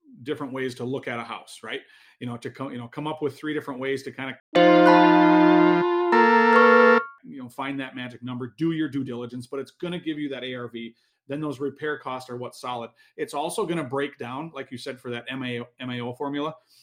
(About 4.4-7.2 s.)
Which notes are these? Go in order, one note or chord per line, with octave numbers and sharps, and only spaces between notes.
F3 D#4 F4 C5
A5 B5 F#6
A#3 A4 A#5
B4 C#6 F6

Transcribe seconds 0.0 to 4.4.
different ways to look at a house, right? You know, to come you know come up with three different ways to kind of